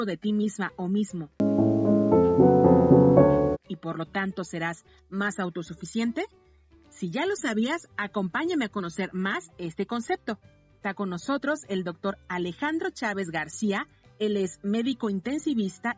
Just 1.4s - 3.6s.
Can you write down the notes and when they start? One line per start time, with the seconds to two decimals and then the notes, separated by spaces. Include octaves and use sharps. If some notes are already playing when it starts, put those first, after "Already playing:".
Already playing: A2 G#3 C#4
1.58 A2
1.85 G#3 C#4
2.11 F2 A4
2.38 C#3 F#3 B3
2.64 F2
2.91 C#3 F#3 B3
3.17 D2 C#5